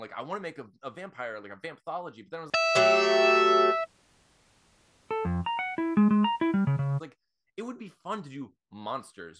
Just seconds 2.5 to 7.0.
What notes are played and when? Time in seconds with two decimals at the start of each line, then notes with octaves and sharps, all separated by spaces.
2.54 E5
2.75 F#3 A3 G4
5.11 A4
5.25 F2
5.46 A#5
5.59 F#5
5.78 E4
5.97 G#3
6.11 G#3
6.24 A#5
6.41 E4
6.54 G3
6.67 C#3
6.79 C#3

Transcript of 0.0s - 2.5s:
like i want to make a, a vampire like a vampthology but then i was